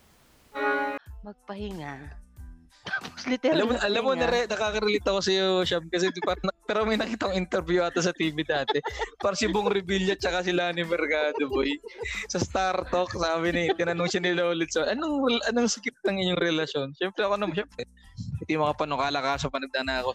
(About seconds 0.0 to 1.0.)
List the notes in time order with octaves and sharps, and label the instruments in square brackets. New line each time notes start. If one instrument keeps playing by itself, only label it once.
[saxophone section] G#3 C#4 [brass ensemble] D4 G#4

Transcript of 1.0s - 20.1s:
magpahinga. Tapos literal alam mo alam mo na nakaka-relate ako sa iyo Sham kasi parang pero may nakita akong interview ata sa TV dati. Parang si Bong Revilla tsaka si Lani Mercado boy. Sa Star Talk sabi ni tinanong siya ni Lolit so anong anong sikip ng inyong relasyon? Syempre ako naman syempre hindi makapanukala ka sa panagdana ako.